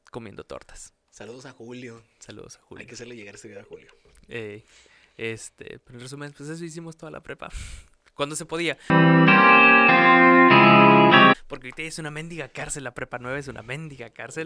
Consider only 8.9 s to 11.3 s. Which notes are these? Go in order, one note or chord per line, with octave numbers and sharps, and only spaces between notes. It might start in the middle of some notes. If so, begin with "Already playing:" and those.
Already playing: E3 G3 C4
A#3 C#4 G4 C5
F3 C4 F4
C#3 F3 G#3 E4 G#4
G#3 C4 G4 C#5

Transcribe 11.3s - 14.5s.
porque ahorita es una mendiga cárcel, la prepa 9 es una mendiga cárcel.